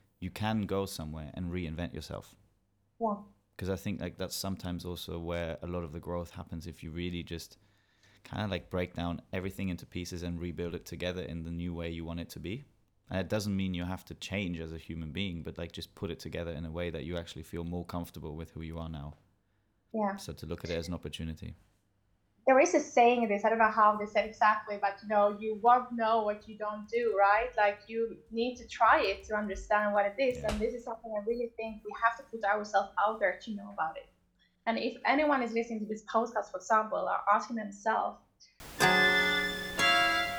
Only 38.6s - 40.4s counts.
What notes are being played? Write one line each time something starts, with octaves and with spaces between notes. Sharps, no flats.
F#3 D4 G#4 C5 A6
E4 C#5 F5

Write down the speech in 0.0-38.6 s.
you can go somewhere and reinvent yourself. Yeah, Because I think like that's sometimes also where a lot of the growth happens if you really just kind of like break down everything into pieces and rebuild it together in the new way you want it to be. And it doesn't mean you have to change as a human being, but like just put it together in a way that you actually feel more comfortable with who you are now. yeah. So to look at it as an opportunity. There is a saying in this i don't know how they said exactly but you know you won't know what you don't do right? Like you need to try it to understand what it is Yeah. and this is something i really think we have to put ourselves out there to know about it. And if anyone is listening to this podcast for example are asking themselves